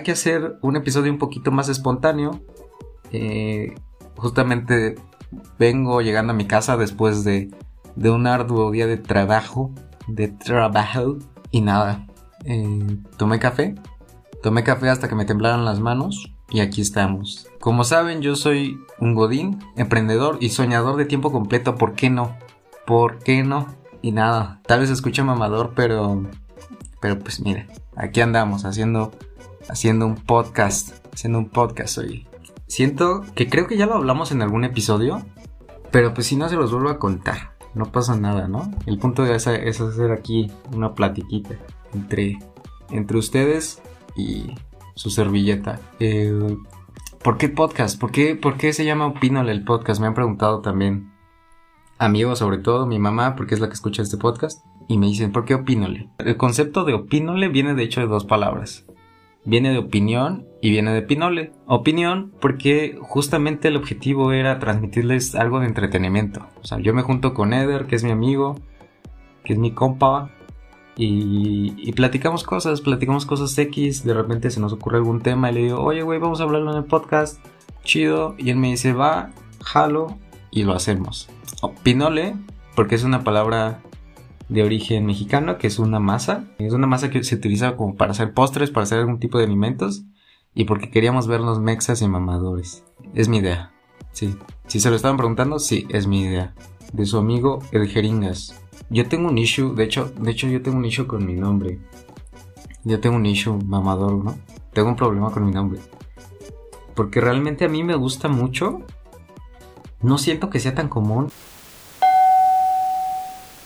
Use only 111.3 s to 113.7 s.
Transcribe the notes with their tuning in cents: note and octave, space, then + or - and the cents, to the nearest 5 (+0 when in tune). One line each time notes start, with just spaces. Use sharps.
F#5 +25